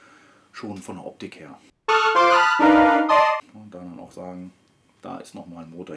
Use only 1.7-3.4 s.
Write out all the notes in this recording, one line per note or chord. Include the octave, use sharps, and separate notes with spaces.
A4 A5 C#6 D#6 F6 F#6
F4 C5 C6 D6
A5 B5 D#6 F6 F#6
D4 D#4 A#4 B4 F5
D5 D#5 A5 C6 D#6